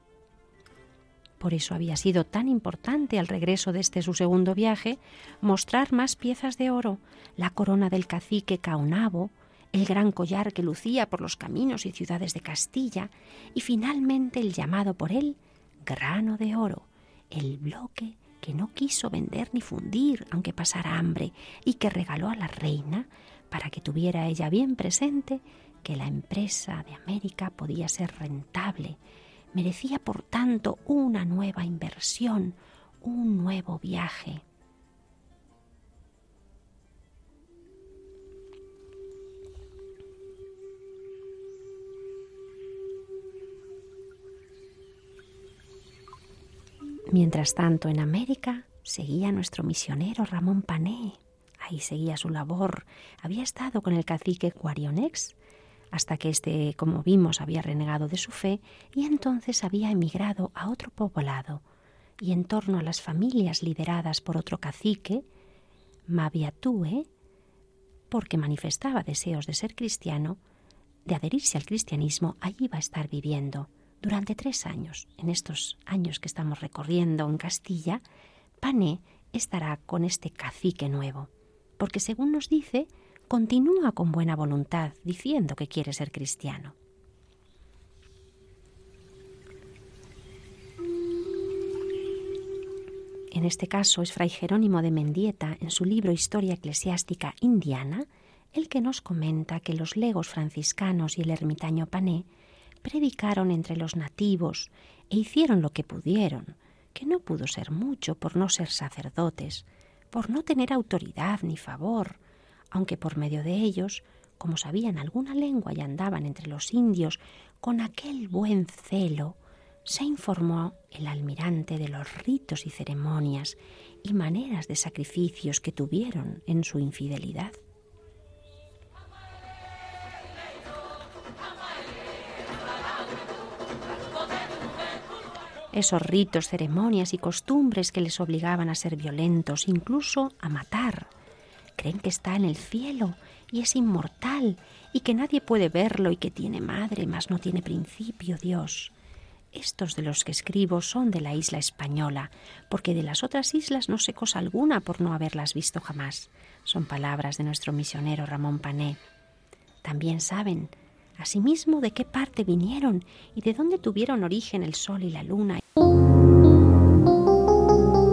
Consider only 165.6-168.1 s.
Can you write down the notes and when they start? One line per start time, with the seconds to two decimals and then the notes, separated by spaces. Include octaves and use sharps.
165.77 D#4
165.81 F1 F2 C#3 F4
166.44 D#4
167.06 C#2 C3 G3 F4
167.27 G4
167.48 G#4
167.69 G#4
167.94 G4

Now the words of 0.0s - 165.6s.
Por eso había sido tan importante al regreso de este su segundo viaje mostrar más piezas de oro, la corona del cacique Caunabo, el gran collar que lucía por los caminos y ciudades de Castilla, y finalmente el llamado por él grano de oro, el bloque que no quiso vender ni fundir aunque pasara hambre y que regaló a la reina para que tuviera ella bien presente que la empresa de América podía ser rentable, merecía por tanto una nueva inversión, un nuevo viaje. Mientras tanto, en América seguía nuestro misionero Ramón Pané. Ahí seguía su labor. Había estado con el cacique Guarionex hasta que éste, como vimos, había renegado de su fe y entonces había emigrado a otro poblado. Y en torno a las familias lideradas por otro cacique, Maviatúe, porque manifestaba deseos de ser cristiano, de adherirse al cristianismo, allí iba a estar viviendo durante tres años, en estos años que estamos recorriendo en Castilla, Pané estará con este cacique nuevo, porque según nos dice, continúa con buena voluntad diciendo que quiere ser cristiano. En este caso es Fray Jerónimo de Mendieta, en su libro Historia Eclesiástica Indiana, el que nos comenta que los legos franciscanos y el ermitaño Pané predicaron entre los nativos e hicieron lo que pudieron, que no pudo ser mucho por no ser sacerdotes, por no tener autoridad ni favor, aunque por medio de ellos, como sabían alguna lengua y andaban entre los indios con aquel buen celo, se informó el almirante de los ritos y ceremonias y maneras de sacrificios que tuvieron en su infidelidad. Esos ritos, ceremonias y costumbres que les obligaban a ser violentos, incluso a matar. Creen que está en el cielo y es inmortal y que nadie puede verlo y que tiene madre, mas no tiene principio Dios. Estos de los que escribo son de la isla española, porque de las otras islas no sé cosa alguna por no haberlas visto jamás. Son palabras de nuestro misionero Ramón Pané. También saben Asimismo, de qué parte vinieron y de dónde tuvieron origen el sol y la luna